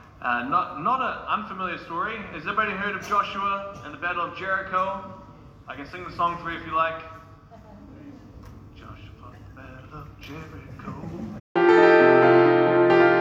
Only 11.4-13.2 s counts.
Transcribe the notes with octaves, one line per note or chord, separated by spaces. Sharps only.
F3 G4
A4
D#4
G4
C3
C3 F4
D#4
F3
F3 G4
F4